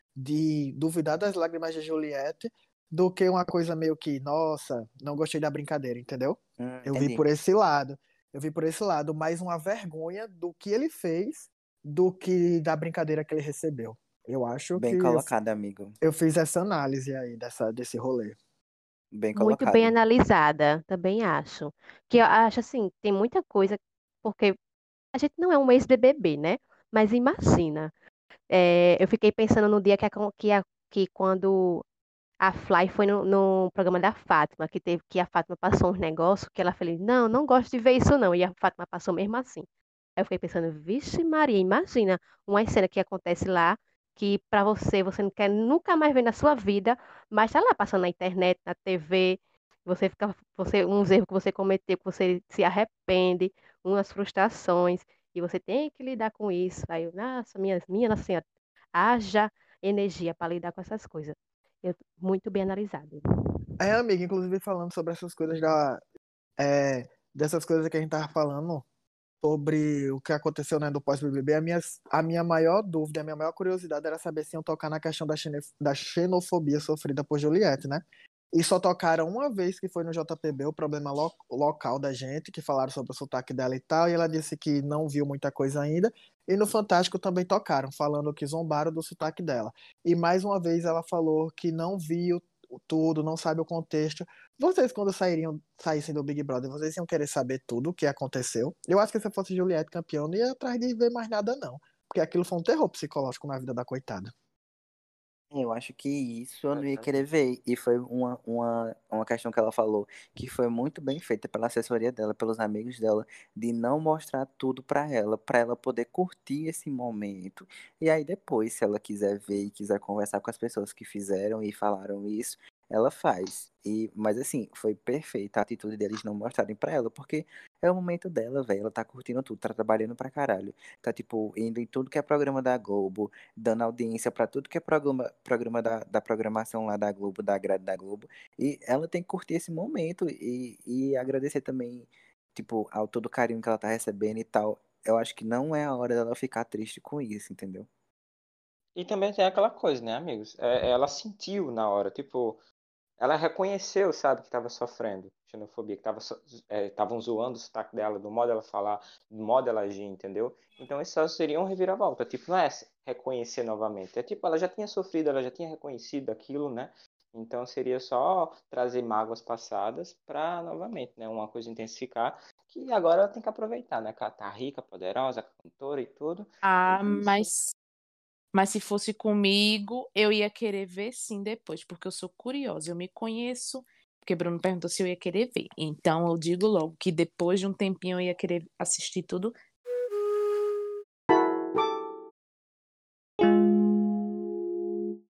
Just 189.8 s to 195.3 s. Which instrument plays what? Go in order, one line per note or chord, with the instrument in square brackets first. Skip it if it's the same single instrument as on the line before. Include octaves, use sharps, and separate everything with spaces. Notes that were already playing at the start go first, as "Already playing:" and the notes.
[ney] B4
G#4
[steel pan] E4 F#4 G#4 A#4 A5 B5
G4 A4 D6
[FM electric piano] G#3 F4 G#4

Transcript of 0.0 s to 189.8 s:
de duvidar das lágrimas de Juliette do que uma coisa meio que, nossa, não gostei da brincadeira, entendeu? Hum, Eu vi por esse lado. Eu vi por esse lado, mais uma vergonha do que ele fez do que da brincadeira que ele recebeu. Eu acho Bem que colocado, amigo. eu fiz essa análise aí dessa, desse rolê. Bem Muito colocado. bem analisada, também acho. Que eu acho assim, tem muita coisa, porque a gente não é um ex-BBB, né? Mas imagina, é, eu fiquei pensando no dia que, a- que, a- que quando a Fly foi no, no programa da Fátima, que teve que a Fátima passou uns negócios, que ela falou, não, não gosto de ver isso não, e a Fátima passou mesmo assim. Aí eu fiquei pensando, vixe Maria, imagina uma cena que acontece lá, que pra você, você não quer nunca mais ver na sua vida, mas tá lá passando na internet, na TV, você fica, você, uns erros que você cometeu, que você se arrepende, umas frustrações, e você tem que lidar com isso. Aí eu, nossa, minha, minha Nossa senhora, haja energia para lidar com essas coisas. Eu, muito bem analisado. É, amiga, inclusive falando sobre essas coisas da. é, dessas coisas que a gente tava falando sobre o que aconteceu, né, do pós-BBB, a minha, a minha maior dúvida, a minha maior curiosidade era saber se iam tocar na questão da, da xenofobia sofrida por Juliette, né? E só tocaram uma vez que foi no JPB, o problema lo- local da gente, que falaram sobre o sotaque dela e tal, e ela disse que não viu muita coisa ainda. E no Fantástico também tocaram, falando que zombaram do sotaque dela. E mais uma vez ela falou que não viu tudo, não sabe o contexto. Vocês, quando sairiam, saíssem do Big Brother, vocês iam querer saber tudo o que aconteceu? Eu acho que se eu fosse Juliette campeão, não ia atrás de ver mais nada, não. Porque aquilo foi um terror psicológico na vida da coitada. Eu acho que isso eu não ia querer ver. E foi uma, uma, uma questão que ela falou que foi muito bem feita pela assessoria dela, pelos amigos dela, de não mostrar tudo pra ela, pra ela poder curtir esse momento. E aí depois, se ela quiser ver e quiser conversar com as pessoas que fizeram e falaram isso, ela faz. E, mas assim, foi perfeita a atitude deles não mostrarem pra ela, porque é o momento dela, velho. Ela tá curtindo tudo, tá trabalhando pra caralho. Tá, tipo, indo em tudo que é programa da Globo, dando audiência pra tudo que é programa, programa da, da programação lá da Globo, da grade da Globo. E ela tem que curtir esse momento e, e agradecer também, tipo, ao todo o carinho que ela tá recebendo e tal. Eu acho que não é a hora dela ficar triste com isso, entendeu? E também tem aquela coisa, né, amigos? É, ela sentiu na hora, tipo, ela reconheceu, sabe, que estava sofrendo xenofobia, que estavam zoando o sotaque dela, do modo ela falar, do modo ela agir, entendeu? Então isso só seria um reviravolta, tipo, não é reconhecer novamente, é tipo, ela já tinha sofrido, ela já tinha reconhecido aquilo, né? Então seria só trazer mágoas passadas para novamente, né, uma coisa intensificar, que agora ela tem que aproveitar, né? Que ela tá rica, poderosa, cantora e tudo. Ah, isso- mas, mas se fosse comigo, eu ia querer ver sim depois, porque eu sou curiosa, eu me conheço, porque Bruno perguntou se eu ia querer ver. Então eu digo logo que depois de um tempinho eu ia querer assistir tudo,